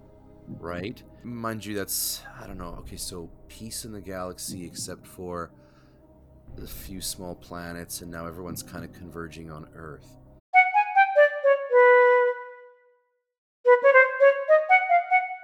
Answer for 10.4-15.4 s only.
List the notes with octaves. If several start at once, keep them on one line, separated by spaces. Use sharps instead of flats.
F#5
G#5
G5
D5
C#5
B4
B4
C#5
C5
C#5
D#5
F#5
F5
F#5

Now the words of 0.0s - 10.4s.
right? Mind you, that's I don't know. Okay, so peace in the galaxy, except for a few small planets, and now everyone's kind of converging on Earth.